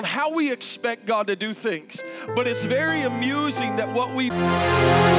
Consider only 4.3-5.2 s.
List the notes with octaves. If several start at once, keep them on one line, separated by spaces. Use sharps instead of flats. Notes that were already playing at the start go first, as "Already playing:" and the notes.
Already playing: F2 C3 F3 F4
G#4
F#4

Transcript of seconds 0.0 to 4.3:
how we expect God to do things. But it's very amusing that what we